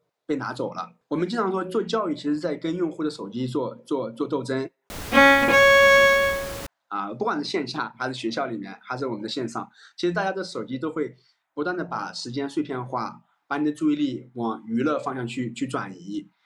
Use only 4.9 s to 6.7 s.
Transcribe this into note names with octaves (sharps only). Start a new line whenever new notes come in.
C#4
C#5